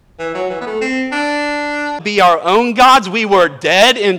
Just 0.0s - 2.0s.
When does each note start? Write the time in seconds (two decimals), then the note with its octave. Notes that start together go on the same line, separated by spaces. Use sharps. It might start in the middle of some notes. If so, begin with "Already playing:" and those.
0.19 E3
0.34 F#3
0.50 E3
0.61 B3
0.66 A3
0.81 C4
1.12 D4